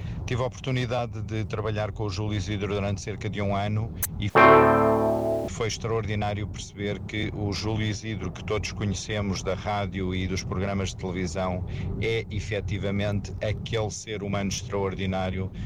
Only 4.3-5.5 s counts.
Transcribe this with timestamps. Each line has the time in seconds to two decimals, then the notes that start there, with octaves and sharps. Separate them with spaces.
4.35 D2 A2 A3 C4 G5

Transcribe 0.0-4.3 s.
Tive a oportunidade de trabalhar com o Júlio Isidro durante cerca de um ano e